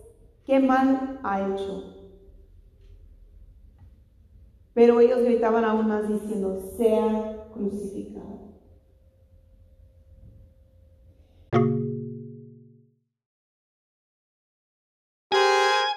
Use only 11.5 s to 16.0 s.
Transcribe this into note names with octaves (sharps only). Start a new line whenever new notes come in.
A#2 C#3 A#3 F#4 G#4
G4 G#4 A#4 C5 G#5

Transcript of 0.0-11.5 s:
¿qué mal ha hecho? Pero ellos gritaban aún más diciendo, sea crucificado.